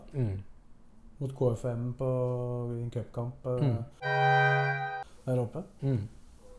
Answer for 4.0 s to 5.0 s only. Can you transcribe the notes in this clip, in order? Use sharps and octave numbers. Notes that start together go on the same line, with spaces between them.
C#3 B4 D#5 G5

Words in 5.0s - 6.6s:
der oppe. Mm.